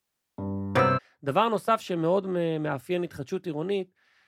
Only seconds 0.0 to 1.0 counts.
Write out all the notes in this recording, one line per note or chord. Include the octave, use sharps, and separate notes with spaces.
G2
C3 F#3 A#3 B3 C5 E6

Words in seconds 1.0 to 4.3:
דבר נוסף שמאוד מאפיין התחדשות עירונית,